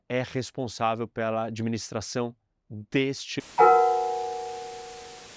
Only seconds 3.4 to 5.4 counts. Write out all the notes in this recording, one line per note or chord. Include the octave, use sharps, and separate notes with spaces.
F#4 A#4 B4 F#5 G#5 A#5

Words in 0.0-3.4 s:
é responsável pela administração deste